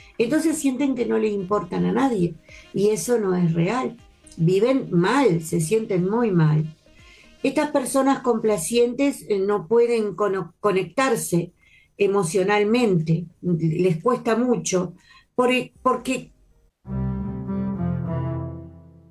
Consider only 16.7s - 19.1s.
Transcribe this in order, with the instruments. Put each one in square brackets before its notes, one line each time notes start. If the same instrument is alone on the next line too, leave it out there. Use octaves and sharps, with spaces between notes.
[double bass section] C2 C3 G3
D2 C3
F2 C3 G3
F2 C3 F3
F2 C3 E3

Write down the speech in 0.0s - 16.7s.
Entonces sienten que no le importan a nadie y eso no es real. Viven mal, se sienten muy mal. Estas personas complacientes eh, no pueden conectarse emocionalmente, les cuesta mucho e, porque